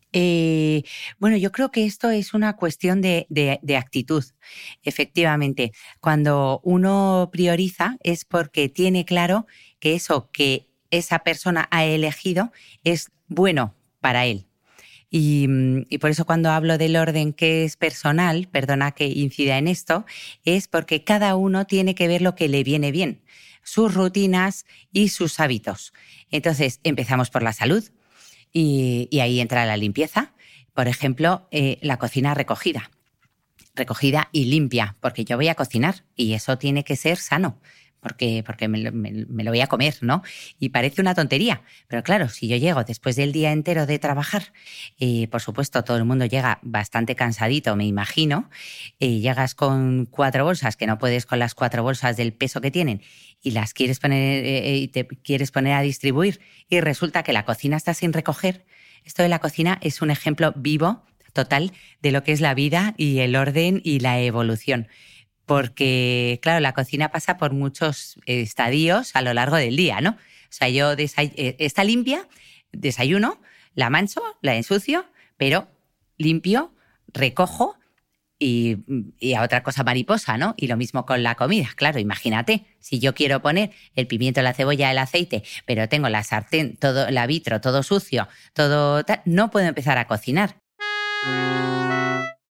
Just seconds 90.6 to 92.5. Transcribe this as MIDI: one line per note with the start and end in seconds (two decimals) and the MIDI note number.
90.81 91.75 68
91.24 92.20 48
91.24 92.20 66
91.90 92.28 76